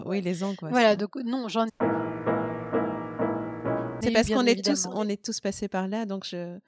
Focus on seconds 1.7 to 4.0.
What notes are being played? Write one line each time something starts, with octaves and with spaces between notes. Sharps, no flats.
A#1 G#2 E3 A#3 E4
A#1 G#2 E3 A#3 E4
A#1 G#2 E3 A#3 E4
A#1 G#2 E3 A#3 E4
B1 A#2 G#3 C#4 E4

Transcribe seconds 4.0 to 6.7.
C'est parce qu'on est tous, on est tous passés par là, donc je.